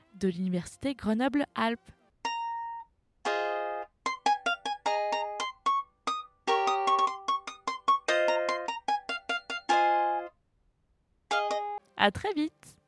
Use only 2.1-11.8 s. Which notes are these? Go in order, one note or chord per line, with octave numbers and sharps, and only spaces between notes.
A#5
F4 G#4 C5 D#5
C6
G#5
F5
G#5
G#4 D#5 A#5
A#5
C6
C#6
D#6
G4 A#4 C#5 C#6
D#6
C#6
C#6
C6
C#6
D#6
C6
C#6
F4 C5 D#5 D#6
A#5
C6
A#5
G#5
F5
F5
F5
F4 C5 D#5 G#5
G#4 D#5 F5
D#5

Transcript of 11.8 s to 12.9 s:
À très vite!